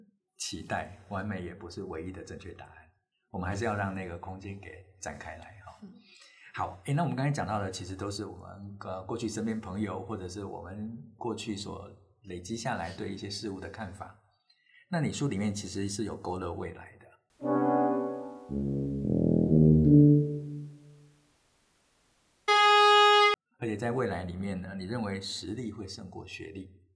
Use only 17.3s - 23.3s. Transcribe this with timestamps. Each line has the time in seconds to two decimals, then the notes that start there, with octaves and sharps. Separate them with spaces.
17.42 C3 B3 C#4 D4
18.50 C#2
19.04 E1
19.48 D#2
19.85 D3
22.48 G#4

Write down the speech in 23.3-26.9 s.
而且在未来里面呢，你认为实力会胜过学历。